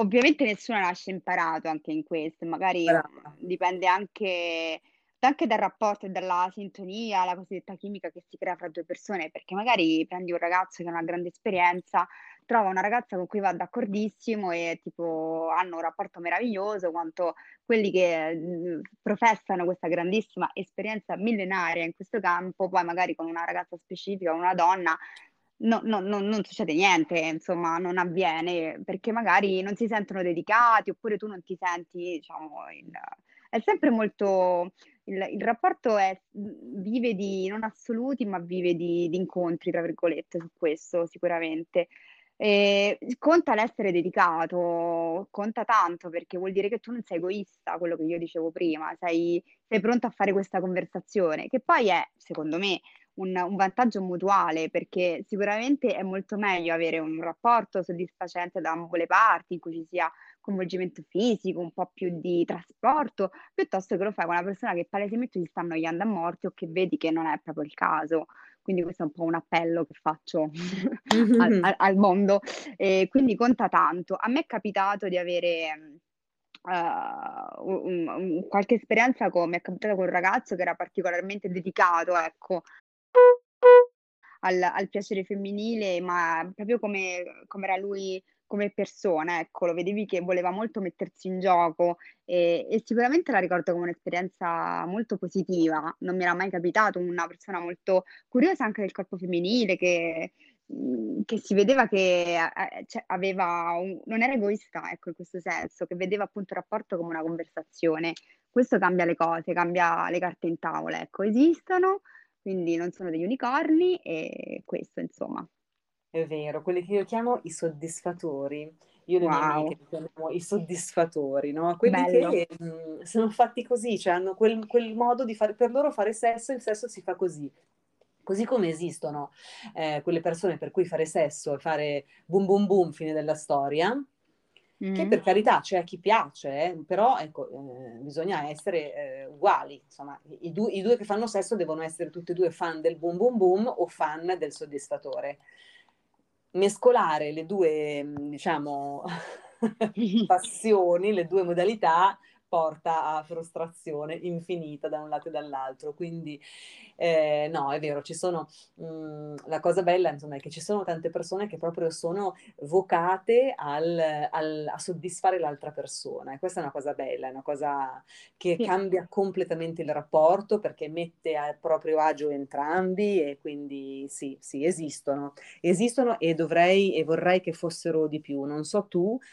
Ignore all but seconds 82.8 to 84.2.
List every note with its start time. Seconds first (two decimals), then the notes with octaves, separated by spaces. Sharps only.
83.16 B4
83.64 B4